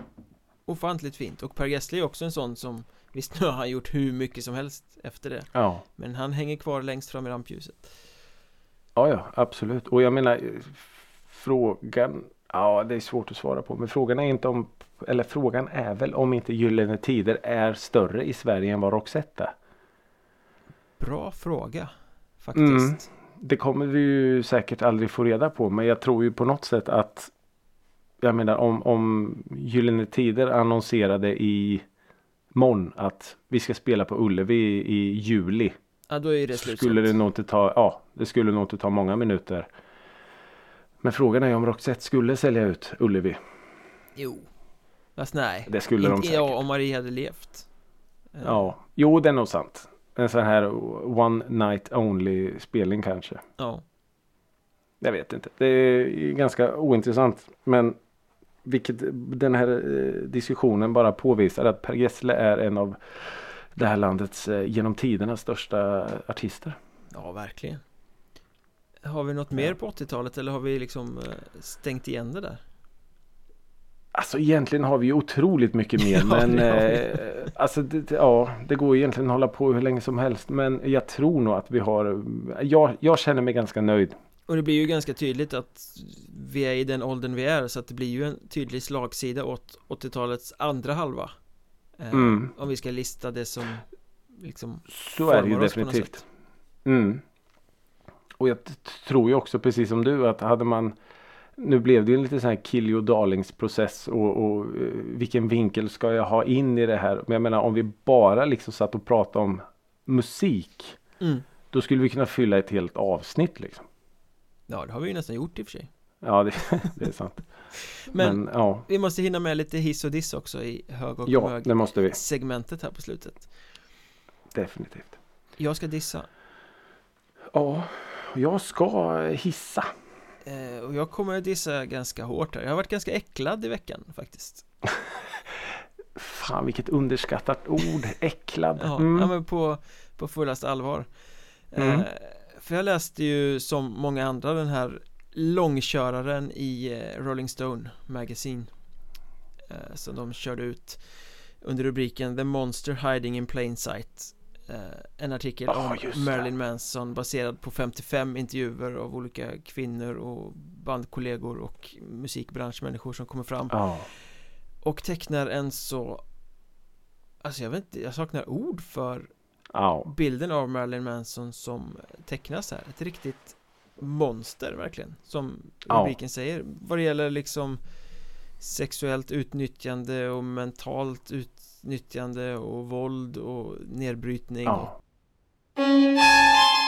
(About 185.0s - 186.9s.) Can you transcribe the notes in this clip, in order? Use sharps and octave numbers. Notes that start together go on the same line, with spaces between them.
C#4
G#5 A5
C6